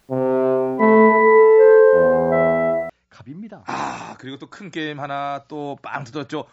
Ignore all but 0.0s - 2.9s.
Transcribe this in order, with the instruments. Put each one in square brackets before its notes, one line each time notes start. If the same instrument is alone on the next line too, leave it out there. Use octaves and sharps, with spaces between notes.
[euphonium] C3
[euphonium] A3 [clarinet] B5
[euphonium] A4
[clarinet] C5
[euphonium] E2
[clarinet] E5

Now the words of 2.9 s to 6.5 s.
갑입니다. 아, 그리고 또 큰 게임 하나 또 빵 터졌죠.